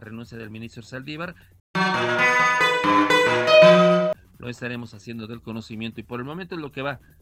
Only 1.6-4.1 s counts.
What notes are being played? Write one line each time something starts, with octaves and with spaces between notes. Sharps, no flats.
F#3
A#2
B3
B3
B4
G2
B4
A#2
D#5
F3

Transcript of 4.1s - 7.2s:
lo estaremos haciendo del conocimiento. Y por el momento es lo que va